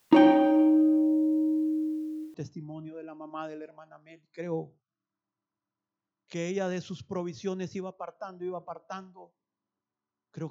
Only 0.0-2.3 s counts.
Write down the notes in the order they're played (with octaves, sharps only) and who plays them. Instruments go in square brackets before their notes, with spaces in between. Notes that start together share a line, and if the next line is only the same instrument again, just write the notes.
[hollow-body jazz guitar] D#4 C#5 G5